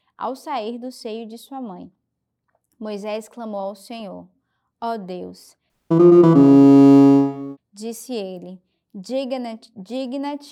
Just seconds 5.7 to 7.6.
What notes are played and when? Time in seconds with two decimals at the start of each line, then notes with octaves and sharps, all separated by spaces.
5.90 E3
5.99 F3
6.11 F3
6.23 E3
6.35 C#3